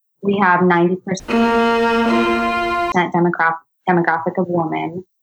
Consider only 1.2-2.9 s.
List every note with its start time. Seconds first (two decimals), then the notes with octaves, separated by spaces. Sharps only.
1.28 A#3
2.08 F4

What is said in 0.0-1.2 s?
we have 90%